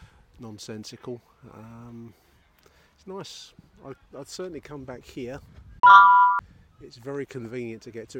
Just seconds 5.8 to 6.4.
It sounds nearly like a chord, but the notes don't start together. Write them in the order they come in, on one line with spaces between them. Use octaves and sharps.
B5 F6 D6